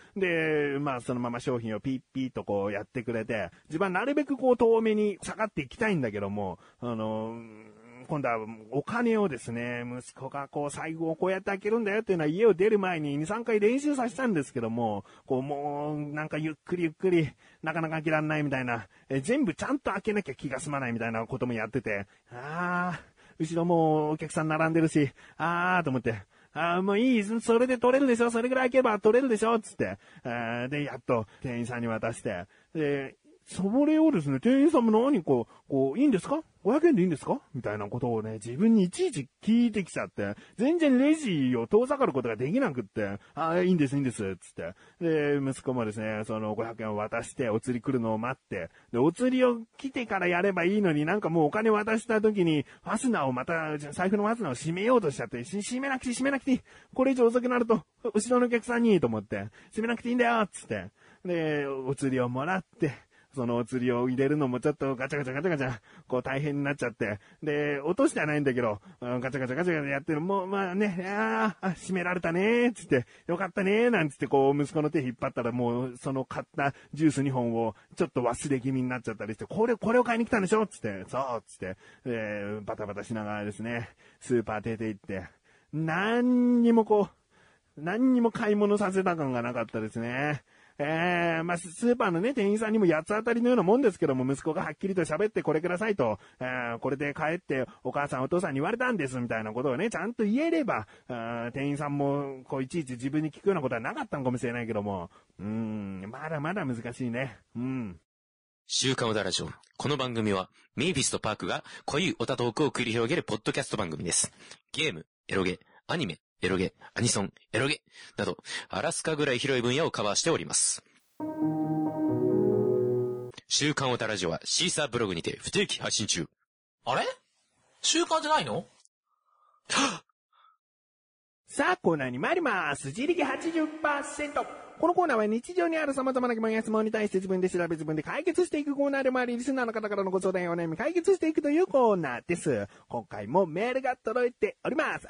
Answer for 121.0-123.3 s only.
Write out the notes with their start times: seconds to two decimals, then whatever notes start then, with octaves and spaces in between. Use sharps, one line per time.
121.20 D#4
121.42 D#3
121.64 D#3
121.86 D#4
122.08 B2
122.30 G#3
122.52 B2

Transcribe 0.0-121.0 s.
で、まあそのまま商品をピッピッとこうやってくれて、自分はなるべくこう遠目に下がっていきたいんだけども、あの、今度は お金をですね、息子がこう最後をこうやって開けるんだよっていうのは家を出る前に2、3回練習させたんですけども、こうもうなんかゆっくりゆっくり なかなか開けらんないみたいな、え全部ちゃんと開けなきゃ気が済まないみたいなこともやってて、あー、後ろもうお客さん並んでるし、あーと思って、あーもういい、それで取れるでしょそれぐらい開けば取れるでしょつって、で、やっと店員さんに渡して、で、それをですね、店員さんも何こう、こう、いいんですか ?500 円でいいんですか？みたいなことをね、自分にいちいち聞いてきちゃって、全然レジを遠ざかることができなくって、ああ、いいんです、いいんです、つって。で、息子もですね、その500円を渡して、お釣り来るのを待って、で、お釣りを来てからやればいいのになんかもうお金渡した時に、ファスナーをまた、財布のファスナーを閉めようとしちゃって、閉めなくて閉めなくていい。これ以上遅くなると、後ろのお客さんに、と思って、閉めなくていいんだよ、つって。で、お釣りをもらって、そのお釣りを入れるのもちょっとガチャガチャガチャガチャ、こう大変になっちゃって、で、落としてはないんだけど、ガチャガチャガチャガチャやってる、もう、まあね、ああ、閉められたねつって、よかったねーなんつってこう、息子の手引っ張ったらもう、その買ったジュース2本を、ちょっと忘れ気味になっちゃったりして、これ、これを買いに来たんでしょつって、そうつって、えーバタバタしながらですね、スーパー出て行って、何にもこう、何にも買い物させた感がなかったですね。えー、まあ、スーパーのね、店員さんにも八つ当たりのようなもんですけども、息子がはっきりと喋ってこれくださいと、えー、これで帰ってお母さんお父さんに言われたんです、みたいなことをね、ちゃんと言えれば、店員さんも、こう、いちいち自分に聞くようなことはなかったのかもしれないけども、うん、まだまだ難しいね。うん。週刊小田ラジオ。この番組は、メイビスとパークが濃いオタトークを繰り広げるポッドキャスト番組です。ゲーム、エロゲ、アニメ、エロゲ、アニソン、エロゲ、など、アラスカぐらい広い分野をカバーしております。